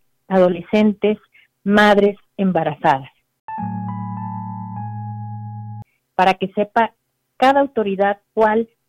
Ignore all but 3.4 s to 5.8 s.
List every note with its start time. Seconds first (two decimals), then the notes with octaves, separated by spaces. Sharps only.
3.48 A5
3.58 A2 F#3 A3 G#5
3.89 B5
4.17 A5
4.76 A2 G#3 G#5